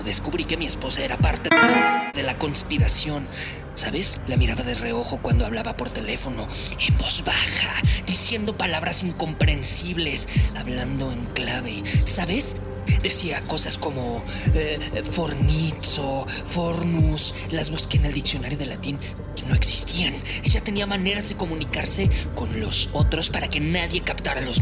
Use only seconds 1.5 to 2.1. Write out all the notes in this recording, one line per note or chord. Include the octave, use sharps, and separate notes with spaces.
E4
A#4
A#3
B3
G#4